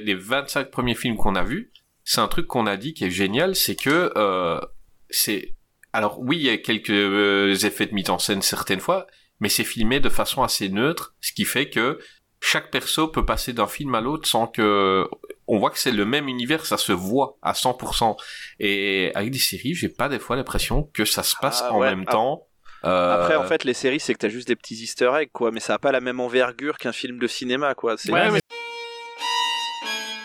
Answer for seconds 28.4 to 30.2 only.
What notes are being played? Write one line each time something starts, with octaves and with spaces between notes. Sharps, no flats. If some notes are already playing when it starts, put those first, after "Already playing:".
A#4
A#5 B5
A3 G#6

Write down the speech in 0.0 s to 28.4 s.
les 25 premiers films qu'on a vus, c'est un truc qu'on a dit qui est génial, c'est que euh, c'est alors oui il y a quelques euh, effets de mise en scène certaines fois, mais c'est filmé de façon assez neutre, ce qui fait que chaque perso peut passer d'un film à l'autre sans que on voit que c'est le même univers, ça se voit à 100%. Et avec des séries, j'ai pas des fois l'impression que ça se passe Ah en ouais, même ah. temps. Euh, après en fait les séries c'est que t'as juste des petits easter eggs quoi mais ça a pas la même envergure qu'un film de cinéma quoi c'est Ouais, mais